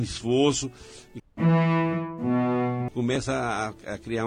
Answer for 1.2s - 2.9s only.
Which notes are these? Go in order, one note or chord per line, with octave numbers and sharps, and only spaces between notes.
E3
B2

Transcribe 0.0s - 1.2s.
esforço e